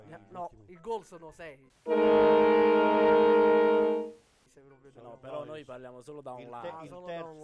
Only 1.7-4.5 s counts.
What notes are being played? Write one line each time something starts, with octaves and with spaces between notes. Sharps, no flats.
G#3 A3 D#4 A#4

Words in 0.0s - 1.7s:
Eh, gli No, ultimi. i gol sono sei,